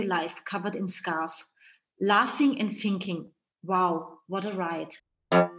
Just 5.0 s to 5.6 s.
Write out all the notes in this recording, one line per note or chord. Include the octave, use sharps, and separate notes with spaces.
F2